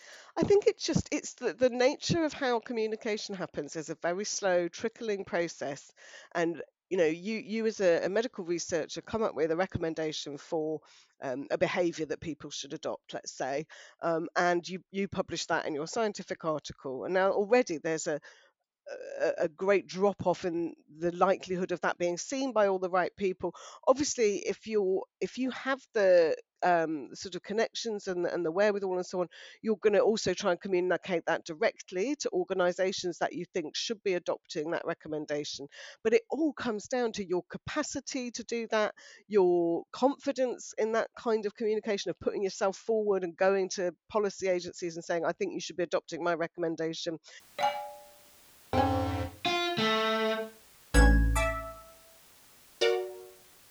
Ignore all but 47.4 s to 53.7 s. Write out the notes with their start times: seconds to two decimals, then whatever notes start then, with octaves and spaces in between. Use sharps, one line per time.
47.59 D5 F#5 G#5
48.73 F2 G#2 C4 C#4
49.46 F4
49.78 A3
50.94 A1 C#4 D4 B4 G#6 E7
51.36 E5 A5 D6
52.81 F#4 A#4 D5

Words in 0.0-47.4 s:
I think it's just it's the, the nature of how communication happens is a very slow trickling process, and you know you you as a, a medical researcher come up with a recommendation for um, a behavior that people should adopt let's say um, and you you publish that in your scientific article and now already there's a a, great drop off in the likelihood of that being seen by all the right people. Obviously, if you're if you have the um, sort of connections and, and the wherewithal and so on, you're going to also try and communicate that directly to organisations that you think should be adopting that recommendation. But it all comes down to your capacity to do that, your confidence in that kind of communication of putting yourself forward and going to policy agencies and saying, I think you should be adopting my recommendation,